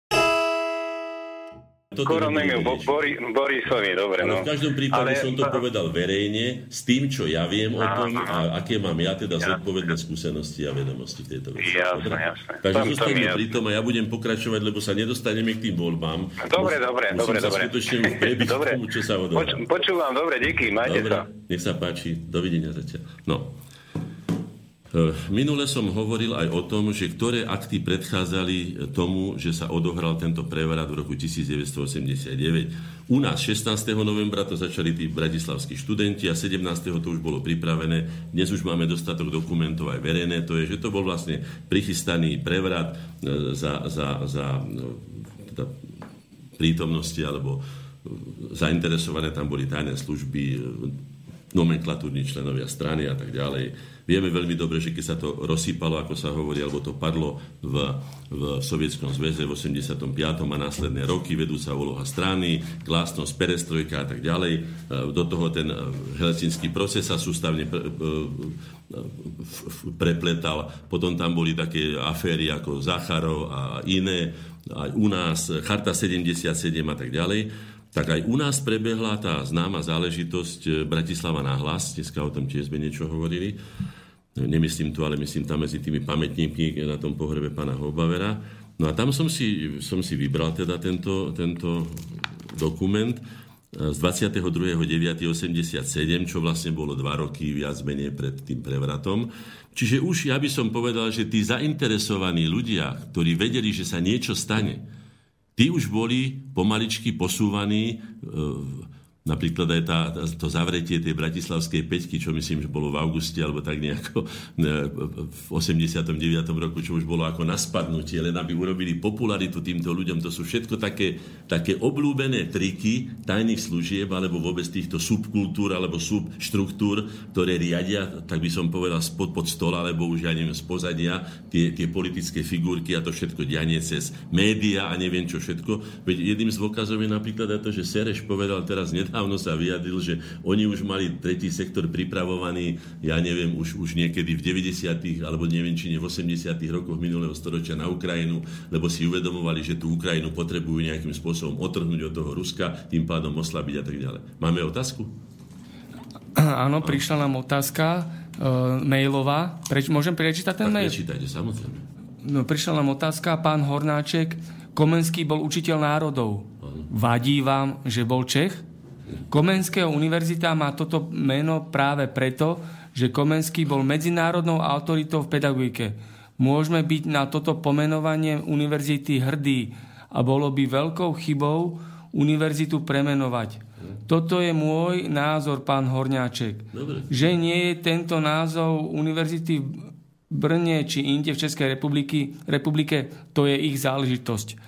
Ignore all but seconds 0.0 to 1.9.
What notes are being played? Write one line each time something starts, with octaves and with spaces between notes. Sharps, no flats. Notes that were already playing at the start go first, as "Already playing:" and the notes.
E4 G#4